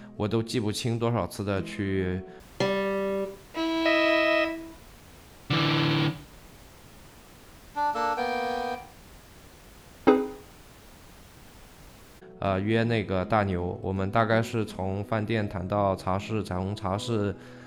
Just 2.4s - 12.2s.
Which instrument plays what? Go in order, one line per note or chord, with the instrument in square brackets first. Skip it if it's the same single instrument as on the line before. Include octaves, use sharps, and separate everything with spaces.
[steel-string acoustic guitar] G3
[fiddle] E4
[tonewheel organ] D#5 E5
[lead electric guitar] D3 E3
[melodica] D4
A#3 D4 A4
A#3 B3 G5
[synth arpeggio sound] C4 D#4 G#4 B4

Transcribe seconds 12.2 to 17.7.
呃约那个大牛，我们大概是从饭店谈到茶室，彩虹茶室。